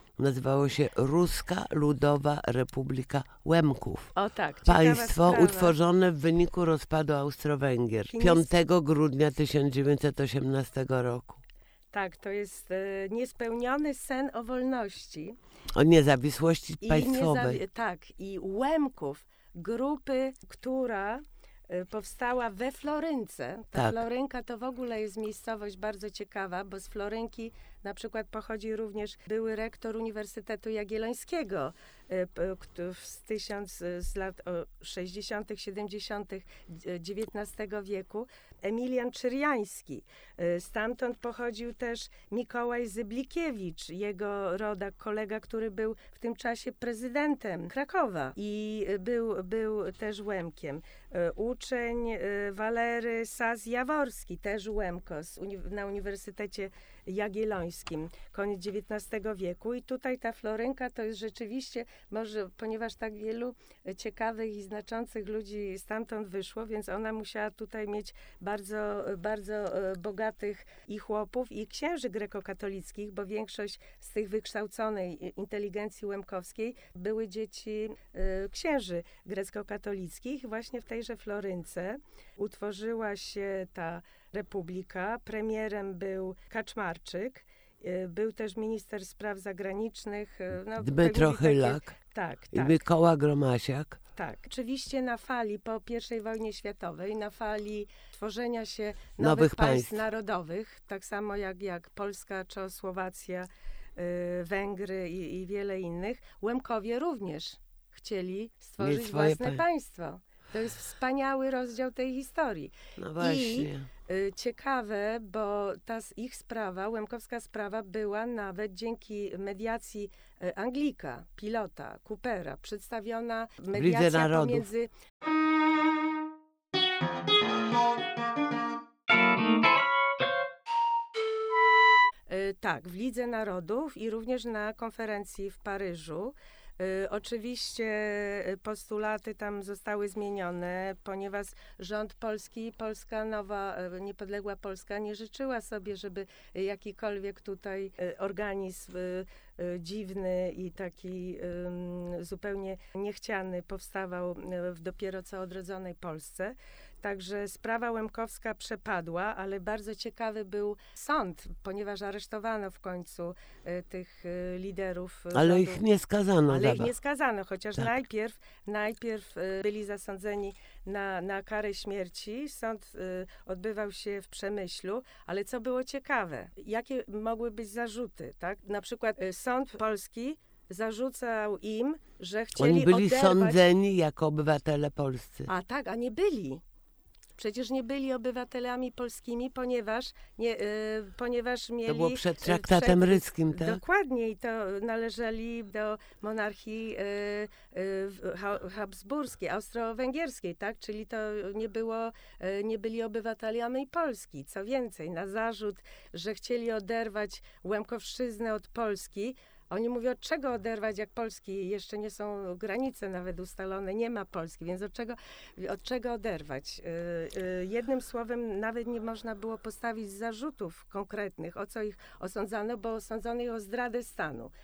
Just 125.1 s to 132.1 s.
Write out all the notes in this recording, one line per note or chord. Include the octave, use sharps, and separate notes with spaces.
D#4
F#4
E2
G#4
A2
A#3
F#4
A#3
D4
A#3
F#3 A#3 E4 A4 F5
A3 A#3 D#4
E4 A4 C5 G#5
C#5 B5 F6
C5 C#5 F5 G6
A#5
A4
B5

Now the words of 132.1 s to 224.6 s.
y, tak, w Lidze Narodów i również na konferencji w Paryżu. Y, Oczywiście y, postulaty tam zostały zmienione, ponieważ rząd polski, Polska nowa, y, niepodległa Polska nie życzyła sobie, żeby jakikolwiek tutaj y, organizm y, y, dziwny i taki zupełnie niechciany powstawał y, w dopiero co odrodzonej Polsce. Także sprawa Łemkowska przepadła, ale bardzo ciekawy był sąd, ponieważ aresztowano w końcu y, tych y, liderów. y, Ale rządu. ich nie skazano Ale ich nie skazano, chociaż Tak. najpierw, najpierw y, byli zasądzeni na, na karę śmierci. Sąd y, odbywał się w Przemyślu, ale co było ciekawe, jakie mogły być zarzuty, tak? Na przykład y, sąd polski zarzucał im, że chcieli Oni byli oderwać... sądzeni jako obywatele polscy. A tak, a nie byli. Przecież nie byli obywatelami polskimi, ponieważ, nie, y, ponieważ mieli... To było przed y, traktatem przed- ryckim, tak? Dokładnie i to należeli do monarchii y, y, ha- habsburskiej, austro-węgierskiej, tak? Czyli to nie było, y, nie byli obywatelami Polski. Co więcej, na zarzut, że chcieli oderwać Łemkowszczyznę od Polski, oni mówią, od czego oderwać, jak Polski jeszcze nie są granice nawet ustalone, nie ma Polski, więc od czego, od czego oderwać? Y, y, Jednym słowem, nawet nie można było postawić zarzutów konkretnych, o co ich osądzano, bo osądzono ich o zdradę stanu.